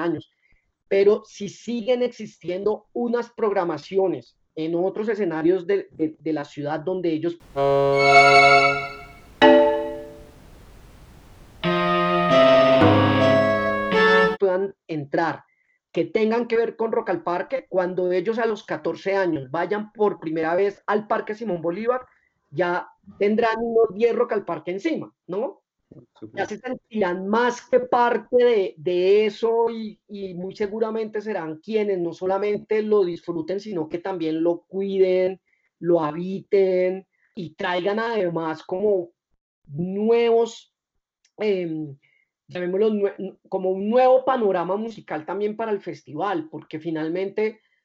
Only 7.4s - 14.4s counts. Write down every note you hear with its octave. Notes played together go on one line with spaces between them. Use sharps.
C#3
F5 E6 C#7
C4 E4 A4 D5 G5 A5
F3 D#5
C#3 C4 E5
G#2 B4 C#5
E5
F#3 A4